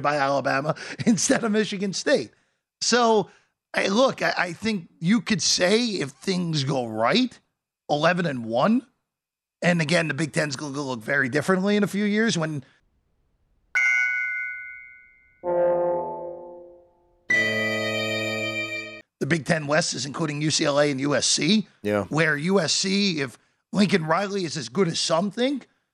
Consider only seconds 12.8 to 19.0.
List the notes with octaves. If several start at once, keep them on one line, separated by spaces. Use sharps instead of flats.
F#6 C7 C#7
E2 F3
A2 D#5 B6 D7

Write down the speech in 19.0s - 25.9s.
the Big Ten West is including UCLA and USC. Yeah. Where USC, if Lincoln Riley is as good as some think,